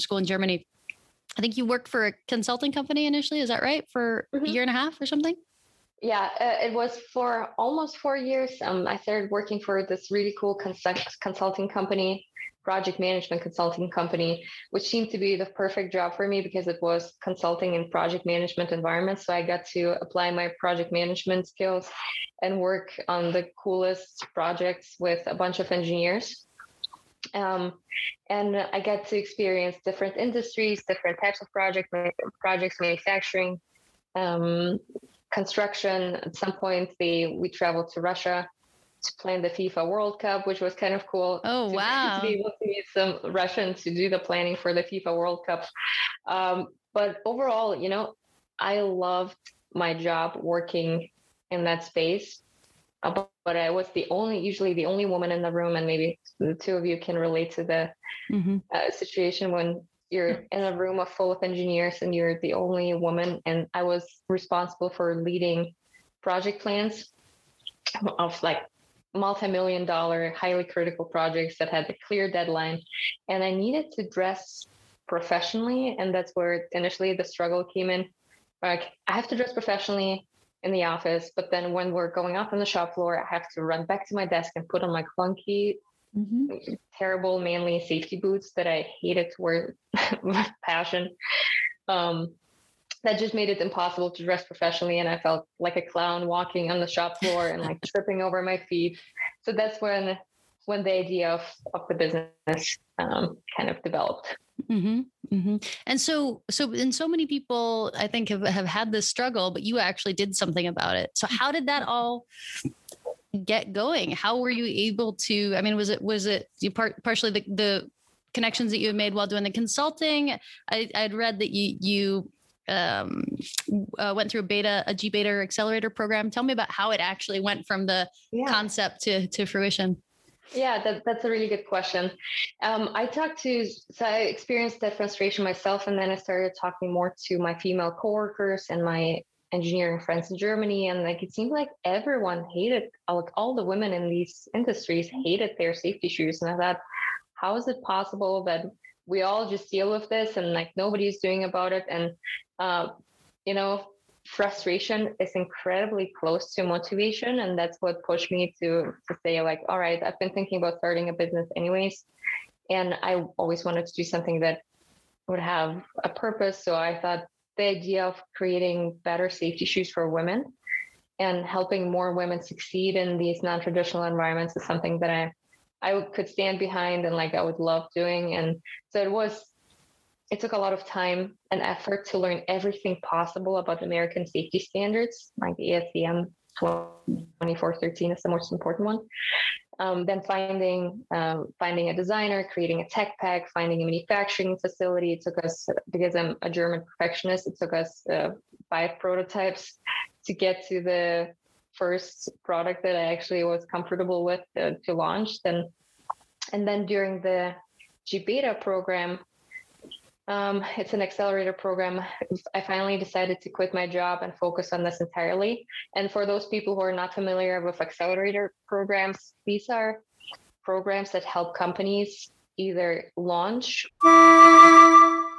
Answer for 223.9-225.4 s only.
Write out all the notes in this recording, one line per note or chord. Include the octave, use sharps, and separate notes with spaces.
E4 D6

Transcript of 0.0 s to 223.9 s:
school in Germany, I think you worked for a consulting company initially. Is that right? For mm-hmm. a year and a half or something? Yeah, uh, it was for almost four years. Um, I started working for this really cool consult- consulting company, project management consulting company, which seemed to be the perfect job for me because it was consulting in project management environments. So I got to apply my project management skills and work on the coolest projects with a bunch of engineers. Um, and I got to experience different industries, different types of project projects, manufacturing, um, construction. At some point, they we traveled to Russia to plan the FIFA World Cup, which was kind of cool. Oh to, wow! To be able to meet some Russians to do the planning for the FIFA World Cup. Um, but overall, you know, I loved my job working in that space. Uh, but I was the only, usually the only woman in the room, and maybe the two of you can relate to the mm-hmm. uh, situation when you're in a room full of engineers and you're the only woman and i was responsible for leading project plans of like multi-million dollar highly critical projects that had a clear deadline and i needed to dress professionally and that's where initially the struggle came in. Like i have to dress professionally in the office but then when we're going up on the shop floor i have to run back to my desk and put on my clunky mm-hmm. terrible manly safety boots that I hated to wear with passion. Um, that just made it impossible to dress professionally, and I felt like a clown walking on the shop floor and like tripping over my feet. So that's when when the idea of, of the business um, kind of developed. Mm-hmm, mm-hmm. And so, so, and so many people, I think, have, have had this struggle, but you actually did something about it. So, how did that all get going? How were you able to? I mean, was it was it you part partially the the connections that you had made while doing the consulting? I, I'd read that you you um, uh, went through a beta a gBETA accelerator program. Tell me about how it actually went from the yeah. concept to to fruition. Yeah, that, that's a really good question. Um, I talked to, so I experienced that frustration myself, and then I started talking more to my female coworkers and my engineering friends in Germany, and like it seemed like everyone hated, like all the women in these industries hated their safety shoes. And I thought, how is it possible that we all just deal with this and like nobody's doing about it? And uh, you know, frustration is incredibly close to motivation, and that's what pushed me to to say like, all right, I've been thinking about starting a business anyways, and I always wanted to do something that would have a purpose. So I thought the idea of creating better safety shoes for women and helping more women succeed in these non-traditional environments is something that I I could stand behind and like I would love doing. And so it was it took a lot of time and effort to learn everything possible about American safety standards, like the ASTM 2413 is the most important one. Um, then finding um, finding a designer, creating a tech pack, finding a manufacturing facility. It took us because I'm a German perfectionist. It took us uh, five prototypes to get to the first product that I actually was comfortable with uh, to launch. Then and then during the gBETA program, um, it's an accelerator program. I finally decided to quit my job and focus on this entirely. And for those people who are not familiar with accelerator programs, these are programs that help companies either launch